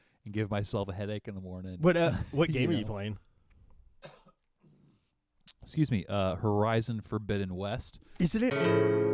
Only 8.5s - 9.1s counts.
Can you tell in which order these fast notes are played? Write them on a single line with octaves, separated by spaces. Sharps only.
C#3 A3 F3 A2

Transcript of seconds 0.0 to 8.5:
and give myself a headache in the morning. What uh, what game are you know. playing? Excuse me, uh, Horizon Forbidden West. Is it